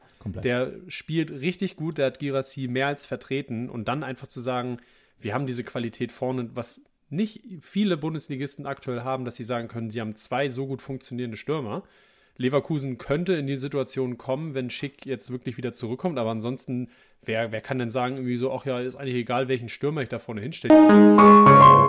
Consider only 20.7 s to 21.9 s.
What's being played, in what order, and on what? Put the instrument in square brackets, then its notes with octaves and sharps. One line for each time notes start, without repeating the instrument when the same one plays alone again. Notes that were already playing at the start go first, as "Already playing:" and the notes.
Already playing: [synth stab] D#4 [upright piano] G#5
[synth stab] G#3
[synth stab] G#3 [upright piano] C#6
[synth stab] C#3 [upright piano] C#6
[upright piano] C6